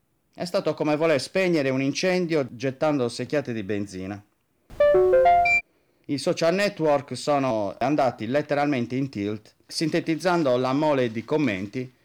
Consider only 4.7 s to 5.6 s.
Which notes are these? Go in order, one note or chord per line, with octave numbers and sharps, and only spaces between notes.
D5
F#4
C5
F5
D7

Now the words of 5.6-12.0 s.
I social network sono andati letteralmente in tilt, sintetizzando la mole di commenti,